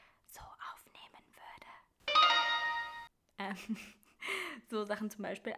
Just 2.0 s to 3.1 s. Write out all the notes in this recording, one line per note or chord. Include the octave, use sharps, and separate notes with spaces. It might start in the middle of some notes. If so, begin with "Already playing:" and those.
D5
D#6
F5
A#5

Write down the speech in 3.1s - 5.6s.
Ähm, so Sachen zum Beispiel.